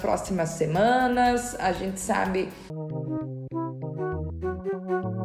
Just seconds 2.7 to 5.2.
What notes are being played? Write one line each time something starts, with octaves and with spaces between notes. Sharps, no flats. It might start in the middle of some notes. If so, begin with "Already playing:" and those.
Already playing: D#3
C3
D#4
C3
C3 E4
D#3
F#4
E2
F#3 F#4
G4
F#3
F#4
A2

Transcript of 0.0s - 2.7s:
próximas semanas? A gente sabe